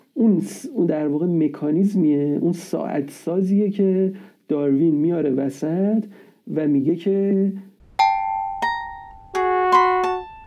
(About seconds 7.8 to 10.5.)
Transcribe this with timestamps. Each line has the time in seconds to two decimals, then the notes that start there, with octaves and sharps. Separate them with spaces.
7.99 G5 A5
8.62 A#5
9.35 F#4 G#4
9.72 B5 C6
10.04 A5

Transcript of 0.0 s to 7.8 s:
اون اون در واقع مکانیزمیه اون ساعت سازیه که داروین میاره وسط و میگه که